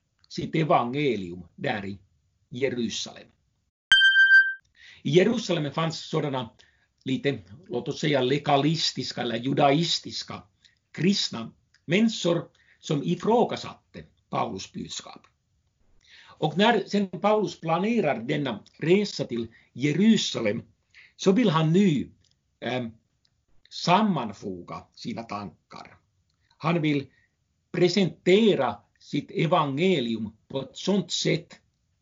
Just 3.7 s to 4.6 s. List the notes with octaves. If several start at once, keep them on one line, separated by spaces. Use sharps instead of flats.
G6